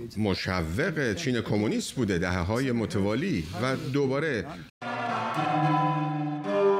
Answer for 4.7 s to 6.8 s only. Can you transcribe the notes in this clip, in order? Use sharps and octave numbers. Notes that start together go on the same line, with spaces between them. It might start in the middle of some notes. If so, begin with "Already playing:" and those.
A#2 A#3
A2 A3
D3
D3
G2 G3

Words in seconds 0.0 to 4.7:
مشوق چین کمونیست بوده دهه های متوالی و دوباره